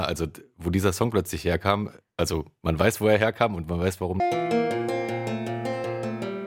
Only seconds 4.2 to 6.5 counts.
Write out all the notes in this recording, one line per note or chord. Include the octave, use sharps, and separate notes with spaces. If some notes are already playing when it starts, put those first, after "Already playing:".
Already playing: F4
E3
A#3
A#2
C4
A#2
A3
A#2
C4
A#2
A3
G3